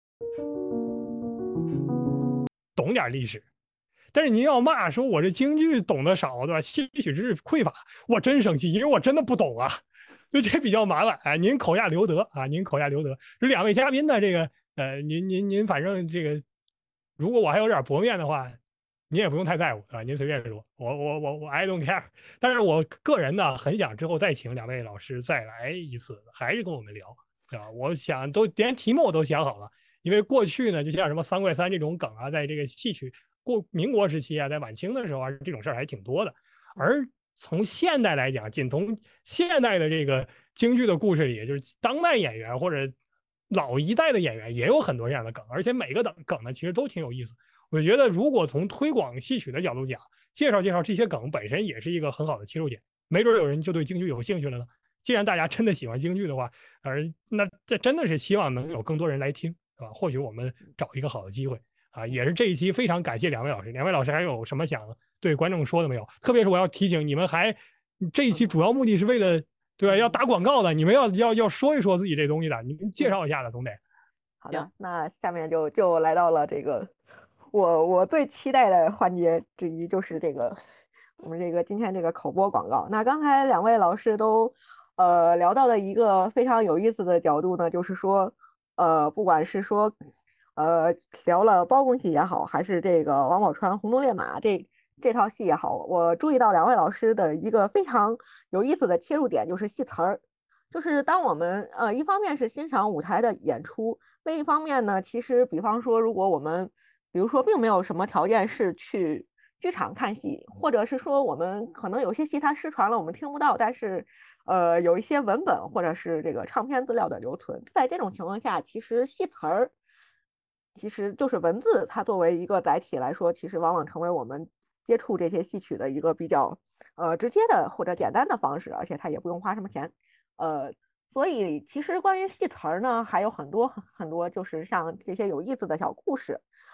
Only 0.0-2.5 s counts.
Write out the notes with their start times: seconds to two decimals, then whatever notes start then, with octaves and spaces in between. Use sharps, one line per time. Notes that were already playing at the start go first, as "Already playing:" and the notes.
0.21 A#4
0.38 D4
0.54 F#4
0.71 A#3
0.88 D4
1.05 A#3
1.22 A#3
1.39 F#4
1.55 E3
1.72 C#3
1.88 B3
2.06 C#3
2.22 B3